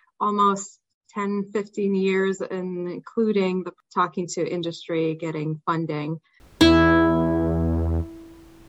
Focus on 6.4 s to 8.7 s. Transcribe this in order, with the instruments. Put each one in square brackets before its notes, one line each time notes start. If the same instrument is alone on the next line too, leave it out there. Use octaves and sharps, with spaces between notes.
[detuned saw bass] E2 [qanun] E4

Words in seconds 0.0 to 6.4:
almost 10, 15 years, and including the talking to industry, getting funding